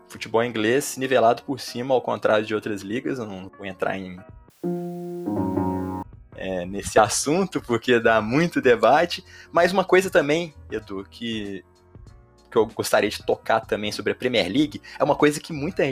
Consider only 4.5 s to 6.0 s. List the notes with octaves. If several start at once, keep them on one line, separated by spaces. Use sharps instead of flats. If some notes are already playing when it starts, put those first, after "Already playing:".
F3
G#2
F#2
F#2